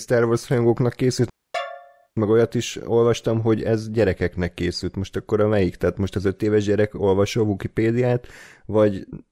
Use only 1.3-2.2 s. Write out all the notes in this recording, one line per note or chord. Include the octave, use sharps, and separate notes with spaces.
C#5 D5 E5 F5 A6